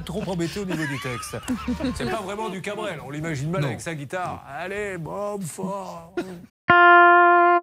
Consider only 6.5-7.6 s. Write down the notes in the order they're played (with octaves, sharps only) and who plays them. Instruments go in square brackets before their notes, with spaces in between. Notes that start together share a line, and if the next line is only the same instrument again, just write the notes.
[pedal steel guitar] F4